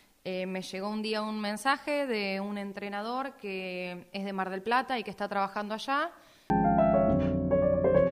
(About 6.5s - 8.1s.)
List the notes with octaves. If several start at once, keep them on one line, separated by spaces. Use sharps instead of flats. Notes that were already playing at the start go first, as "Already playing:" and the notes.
Already playing: G#1 G#2 F3 G#3 C#4 G5 A5
F5
E5
C#5
F2 D3 F#3
C#5
D5
D5
C5
C3 F3 C#5